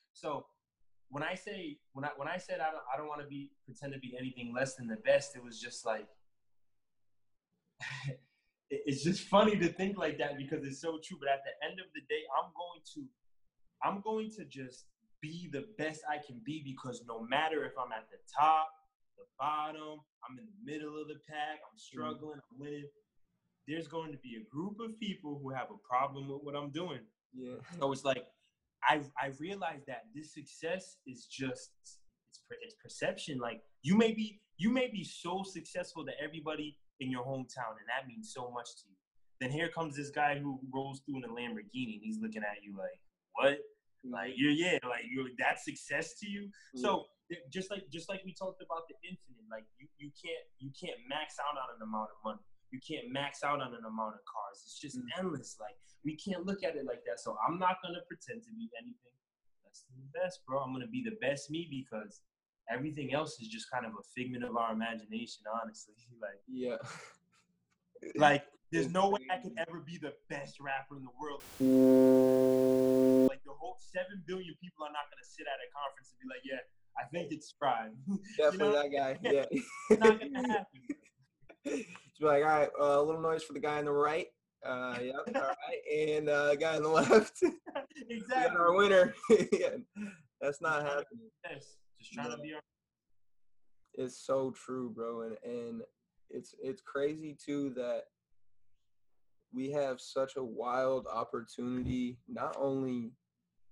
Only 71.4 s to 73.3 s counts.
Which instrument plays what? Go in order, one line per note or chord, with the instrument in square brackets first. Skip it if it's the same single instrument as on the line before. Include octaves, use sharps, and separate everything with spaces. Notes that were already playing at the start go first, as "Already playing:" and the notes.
[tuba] C3